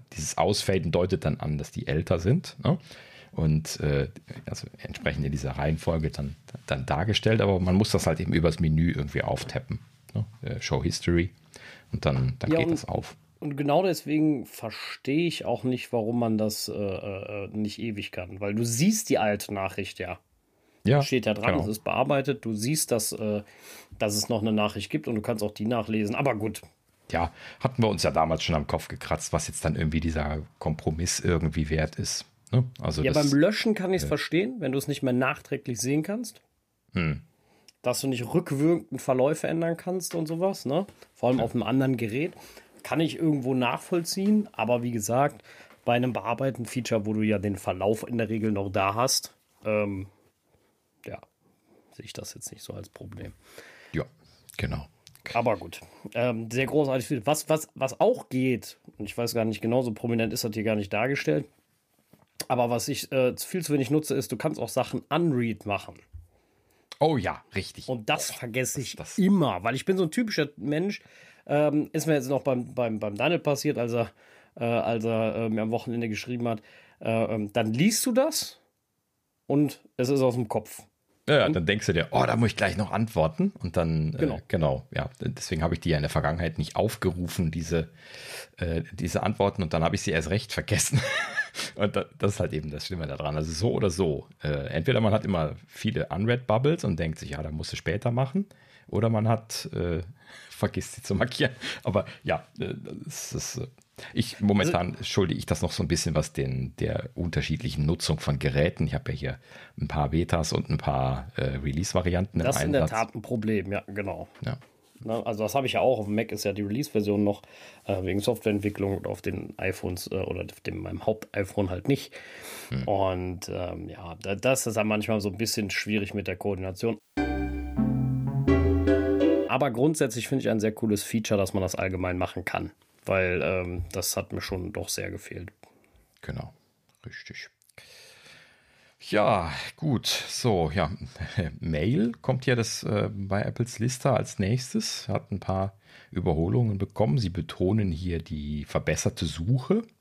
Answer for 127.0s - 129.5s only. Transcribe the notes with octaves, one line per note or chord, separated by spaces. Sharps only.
C2 D4 F#5 G6 D7
C3 A3 C4
C#3
E2 C#4 G4 E5 C#6 B6
D4 G4 C5 E5 F#6 G#6
D#4 E4 G4 B4 C#5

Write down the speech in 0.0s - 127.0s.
Dieses Ausfaden deutet dann an, dass die älter sind. Ne? Und äh, also entsprechend in dieser Reihenfolge dann, dann dargestellt, aber man muss das halt eben übers Menü irgendwie auftappen. Ne? Äh, Show History und dann, dann ja, geht und, das auf. Und genau deswegen verstehe ich auch nicht, warum man das äh, äh, nicht ewig kann, weil du siehst die alte Nachricht ja. Ja, steht ja dran, genau. es ist bearbeitet. Du siehst, dass, äh, dass es noch eine Nachricht gibt und du kannst auch die nachlesen. Aber gut, ja, hatten wir uns ja damals schon am Kopf gekratzt, was jetzt dann irgendwie dieser Kompromiss irgendwie wert ist. Ne? Also ja, das, beim Löschen kann ich es äh, verstehen, wenn du es nicht mehr nachträglich sehen kannst. Hm. dass du nicht rückwirkend Verläufe ändern kannst und sowas, ne? Vor allem ja. auf einem anderen Gerät. Kann ich irgendwo nachvollziehen, aber wie gesagt, bei einem bearbeiteten Feature, wo du ja den Verlauf in der Regel noch da hast, ähm, ja, sehe ich das jetzt nicht so als Problem. Ja, genau. Aber gut, ähm, sehr großartig. Was, was, was auch geht, und ich weiß gar nicht genau, so prominent ist das hier gar nicht dargestellt, aber was ich äh, viel zu wenig nutze, ist, du kannst auch Sachen unread machen. Oh ja, richtig. Und das vergesse ich das immer, weil ich bin so ein typischer Mensch. Ähm, ist mir jetzt noch beim, beim, beim Daniel passiert, als er, äh, als er äh, mir am Wochenende geschrieben hat. Äh, ähm, dann liest du das und es ist aus dem Kopf. Ja, dann denkst du dir, oh, da muss ich gleich noch antworten. Und dann, genau, äh, genau ja, deswegen habe ich die ja in der Vergangenheit nicht aufgerufen, diese, äh, diese Antworten. Und dann habe ich sie erst recht vergessen. und da, das ist halt eben das Schlimme daran. Also so oder so. Äh, entweder man hat immer viele Unread Bubbles und denkt sich, ja, da musst du später machen. Oder man hat, äh, vergisst sie zu markieren. Aber ja, äh, das ist äh, ich momentan also, schulde ich das noch so ein bisschen was den der unterschiedlichen Nutzung von Geräten. Ich habe ja hier ein paar Betas und ein paar äh, Release-Varianten. Das ist in der Tat ein Problem, ja, genau. Ja. Na, also das habe ich ja auch. Auf dem Mac ist ja die Release-Version noch äh, wegen Softwareentwicklung und auf den iPhones äh, oder auf dem meinem Haupt-iPhone halt nicht. Hm. Und ähm, ja, das ist dann manchmal so ein bisschen schwierig mit der Koordination.